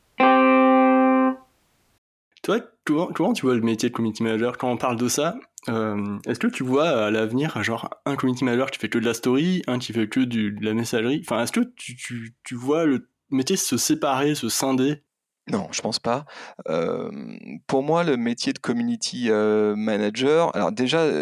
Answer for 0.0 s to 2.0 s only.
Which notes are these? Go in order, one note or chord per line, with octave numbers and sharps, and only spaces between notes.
C4 G4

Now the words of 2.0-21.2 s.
Toi, comment, comment, tu vois le métier de community manager? Quand on parle de ça euh, Est-ce que tu vois à l'avenir, genre un community manager qui fait que de la story, un qui fait que de la messagerie? Enfin, est-ce que tu vois le métier se séparer, se scinder? Non, je pense pas. Euh, pour moi, le métier de community euh, manager, alors déjà,